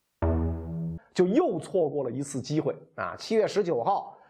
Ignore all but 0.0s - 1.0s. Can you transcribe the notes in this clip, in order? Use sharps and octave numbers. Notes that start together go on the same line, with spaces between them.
E2